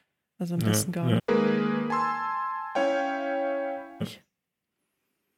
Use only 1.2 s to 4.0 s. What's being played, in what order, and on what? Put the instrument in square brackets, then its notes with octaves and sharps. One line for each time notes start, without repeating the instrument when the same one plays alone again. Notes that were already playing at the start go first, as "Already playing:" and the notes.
[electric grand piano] D#3 G#3 A#3 G#4 A#4 B4
G#5 A5 C6 E6
C#4 E4 C#5 F5 G5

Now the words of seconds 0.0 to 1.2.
Also am Ja, besten gar ja.